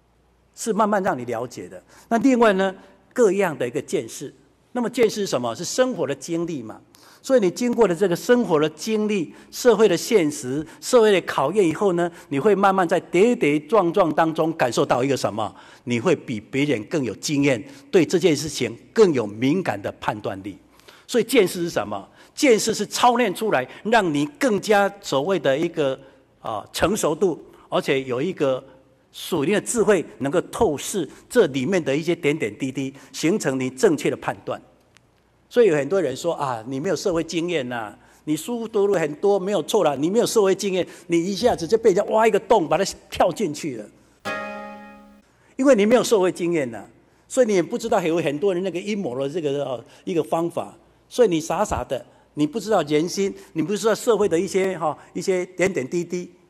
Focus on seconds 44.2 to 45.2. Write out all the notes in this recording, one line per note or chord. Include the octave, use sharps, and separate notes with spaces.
G#3 C#4 G#4 D#5